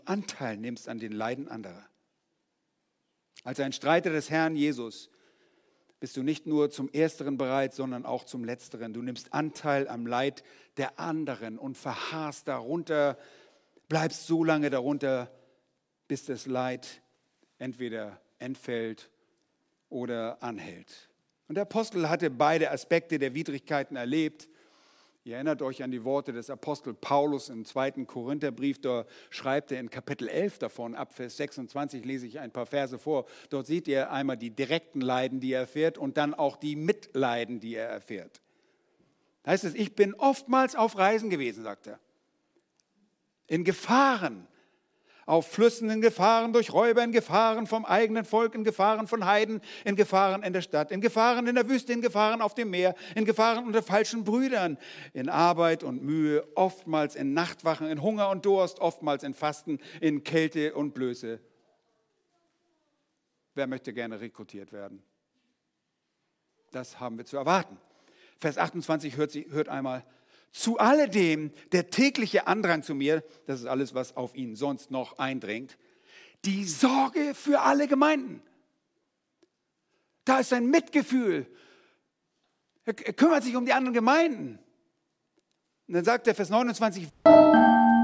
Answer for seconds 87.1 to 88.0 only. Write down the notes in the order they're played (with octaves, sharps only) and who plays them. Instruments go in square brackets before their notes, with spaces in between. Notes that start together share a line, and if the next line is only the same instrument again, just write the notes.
[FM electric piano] D#4 [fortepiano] E5 [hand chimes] A5
[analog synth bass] A#3 [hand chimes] G5 A5 [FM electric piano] G6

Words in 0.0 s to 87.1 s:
Anteil nimmst an den Leiden anderer. Als ein Streiter des Herrn Jesus bist du nicht nur zum Ersteren bereit, sondern auch zum Letzteren. Du nimmst Anteil am Leid der anderen und verharrst darunter, bleibst so lange darunter, bis das Leid entweder entfällt oder anhält. Und der Apostel hatte beide Aspekte der Widrigkeiten erlebt. Ihr erinnert euch an die Worte des Apostel Paulus im zweiten Korintherbrief. Da schreibt er in Kapitel 11 davon, ab Vers 26 lese ich ein paar Verse vor. Dort seht ihr einmal die direkten Leiden, die er erfährt und dann auch die Mitleiden, die er erfährt. Da heißt es, ich bin oftmals auf Reisen gewesen, sagt er. In Gefahren, auf Flüssen in Gefahren durch Räuber, in Gefahren vom eigenen Volk, in Gefahren von Heiden, in Gefahren in der Stadt, in Gefahren in der Wüste, in Gefahren auf dem Meer, in Gefahren unter falschen Brüdern, in Arbeit und Mühe, oftmals in Nachtwachen, in Hunger und Durst, oftmals in Fasten, in Kälte und Blöße. Wer möchte gerne rekrutiert werden? Das haben wir zu erwarten. Vers 28 hört, sie, hört einmal, zu alledem der tägliche Andrang zu mir, das ist alles, was auf ihn sonst noch eindringt, die Sorge für alle Gemeinden. Da ist ein Mitgefühl. Er kümmert sich um die anderen Gemeinden. Und dann sagt er Vers 29,